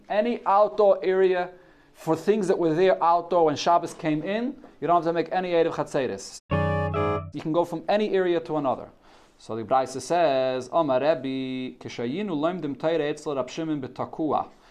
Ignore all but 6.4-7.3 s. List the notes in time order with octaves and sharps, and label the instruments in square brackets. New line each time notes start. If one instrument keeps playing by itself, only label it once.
[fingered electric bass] F#2 D#3 [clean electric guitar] G#4 C#5 [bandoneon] D5
[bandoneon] G#2 G#4 [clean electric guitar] D5 E5